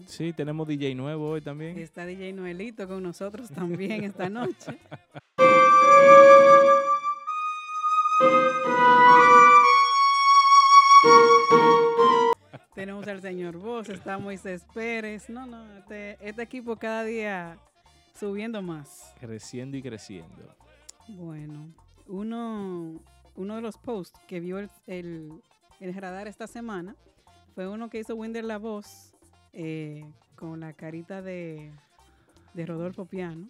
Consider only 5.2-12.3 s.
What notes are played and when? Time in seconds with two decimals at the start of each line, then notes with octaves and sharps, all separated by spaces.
5.39 C5 D6
5.85 C#5
7.27 D#6
8.21 C5
8.68 B4
9.06 C#6
9.16 D#6
9.19 D6
9.62 C#6
11.04 A#4
11.51 A#4
11.98 A#4 C6
12.10 B5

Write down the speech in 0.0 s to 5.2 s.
Sí, tenemos DJ nuevo hoy también. Está DJ Noelito con nosotros también esta noche.